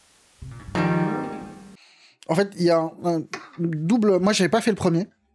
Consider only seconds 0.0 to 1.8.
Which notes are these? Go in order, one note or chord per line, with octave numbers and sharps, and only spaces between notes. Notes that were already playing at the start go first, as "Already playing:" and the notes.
C3
A#2
G#2
G2
G#2 D#3 F3 G3
C4
A#3
G#3
G3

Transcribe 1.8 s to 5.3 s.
En fait, il y a un, un double. Moi, j'avais pas fait le premier.